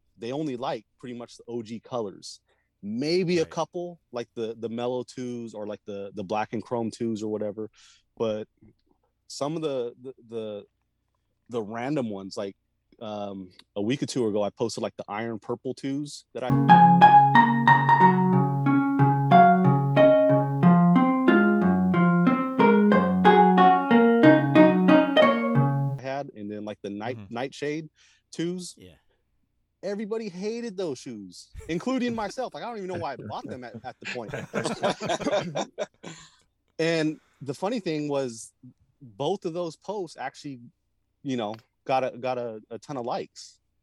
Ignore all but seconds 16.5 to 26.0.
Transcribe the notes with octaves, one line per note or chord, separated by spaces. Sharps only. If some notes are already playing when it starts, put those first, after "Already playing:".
Already playing: C#3 A#3
F3 G#5
C#3 G#5
A#3 A#5
C#3 A#5
A#5
F#3 A#5
C#3
C#4
C#3
F#3 F5
C#3
C#4 D#5
C#3
F3
C4
G#3 F4
F#2
F3
C4
G#3 A#4
F#2 C5
F#3 G#4
C#4 F#4
A#3
C#3 D#4
F#3 D#4
C#4 D#4
D#5
A#3 C#5
C#3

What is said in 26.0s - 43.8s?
had and then like the night Mhm. nightshade twos Yeah. everybody hated those shoes, including myself. Like I don't even know why I bought them at, at the point. and the funny thing was, both of those posts actually, you know, got a got a, a ton of likes.